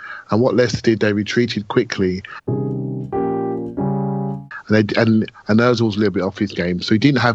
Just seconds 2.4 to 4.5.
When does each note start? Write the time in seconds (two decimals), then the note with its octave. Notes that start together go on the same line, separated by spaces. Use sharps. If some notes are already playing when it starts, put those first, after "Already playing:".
2.47 C3 D#3 G3 C#4 G#4
3.12 A#2 F3 A#3 C#4 G4
3.77 C#3 G3 C#4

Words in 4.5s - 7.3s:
and they, and and Özil's a little bit off his game, so he didn't have